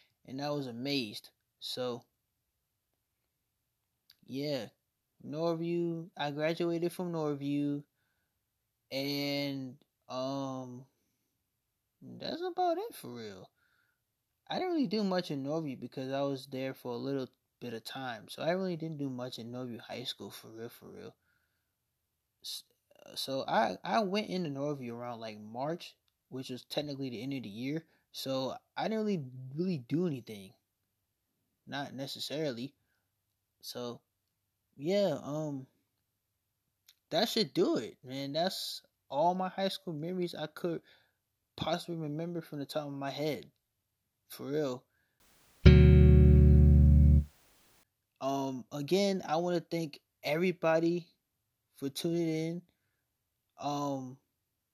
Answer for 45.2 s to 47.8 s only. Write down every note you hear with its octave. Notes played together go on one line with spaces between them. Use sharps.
D2 B2 F#3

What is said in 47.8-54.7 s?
Um again, I want to thank everybody for tuning in. Um